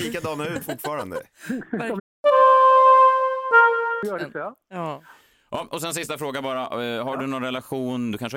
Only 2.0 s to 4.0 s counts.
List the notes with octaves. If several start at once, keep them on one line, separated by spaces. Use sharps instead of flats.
D5
C5
A#4